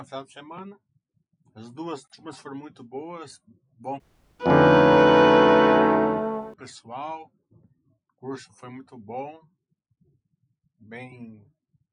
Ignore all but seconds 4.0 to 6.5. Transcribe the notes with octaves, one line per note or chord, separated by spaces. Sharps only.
F2 D3 F#3 A3 C#4 D#4 B4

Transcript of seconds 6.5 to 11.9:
pessoal. O curso foi muito bom, bem.